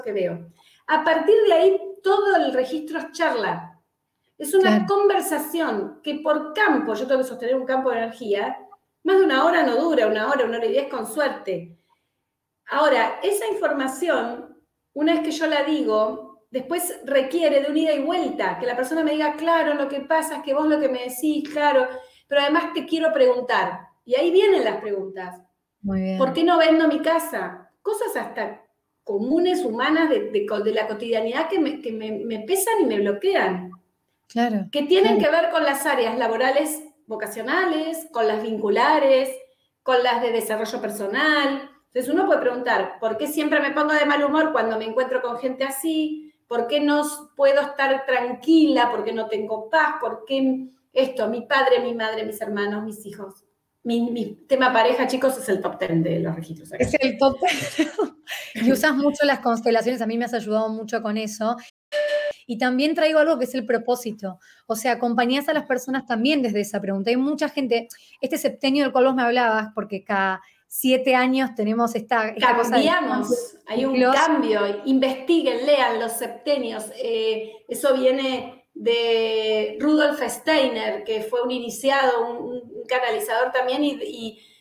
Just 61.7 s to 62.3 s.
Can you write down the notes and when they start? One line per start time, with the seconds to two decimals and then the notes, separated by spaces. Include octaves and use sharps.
61.93 D5
62.08 D5